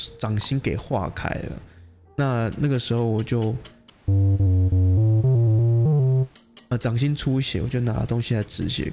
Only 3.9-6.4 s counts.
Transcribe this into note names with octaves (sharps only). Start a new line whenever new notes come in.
G2
G2
F#2
F#2
A2
C3
A#2
A2
A#2
D#3
D3
C3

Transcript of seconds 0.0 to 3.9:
掌心给划开了。那那个时候我就